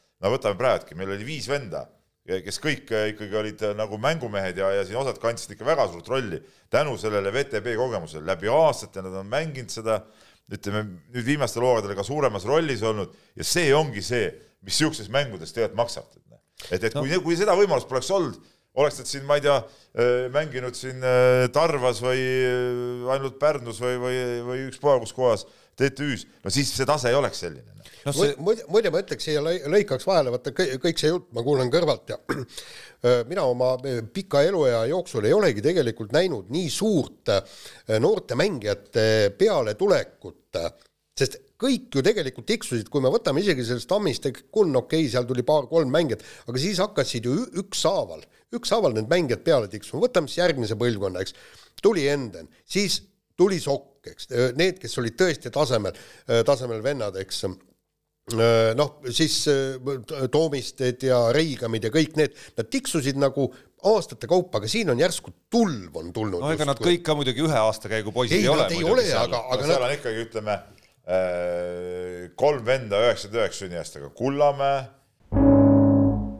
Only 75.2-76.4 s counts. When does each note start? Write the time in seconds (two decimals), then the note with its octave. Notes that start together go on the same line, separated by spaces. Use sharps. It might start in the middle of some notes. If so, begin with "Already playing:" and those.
75.32 G#1 G#2 C#4